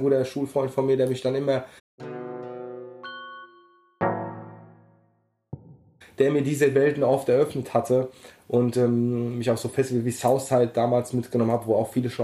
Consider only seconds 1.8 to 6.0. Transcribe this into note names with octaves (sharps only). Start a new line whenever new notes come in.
B2 D3 F3
F3
C#6 F#6 G7
A2 E3 F#3 A3 A#3